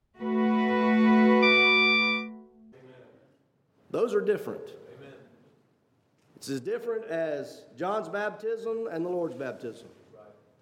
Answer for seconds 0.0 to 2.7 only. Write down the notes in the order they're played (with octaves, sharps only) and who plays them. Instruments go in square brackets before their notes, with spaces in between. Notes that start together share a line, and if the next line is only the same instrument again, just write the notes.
[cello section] A3 F#4 B4
[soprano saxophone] D6